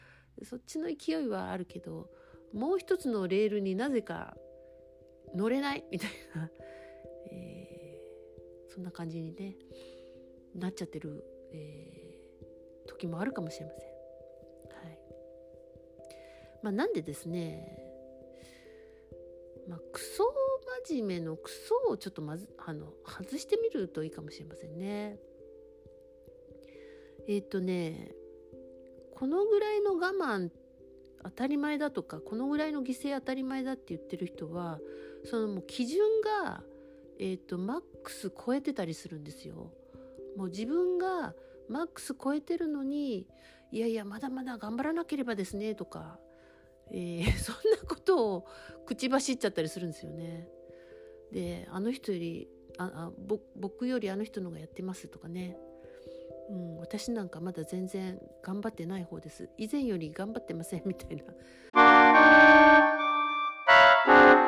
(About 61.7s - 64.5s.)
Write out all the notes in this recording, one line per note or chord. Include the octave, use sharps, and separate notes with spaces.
A#3 D4 F#4 C6 D6
D4 D#4 G5 C#6
D6
C#5 E5 F5 A#5 B5 F#6
C4 D4 F#4 G#4